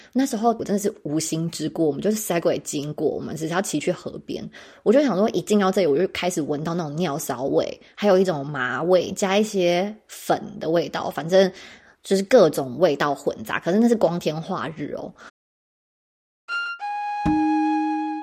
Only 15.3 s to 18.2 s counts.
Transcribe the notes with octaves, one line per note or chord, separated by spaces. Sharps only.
F6
G#5
D#4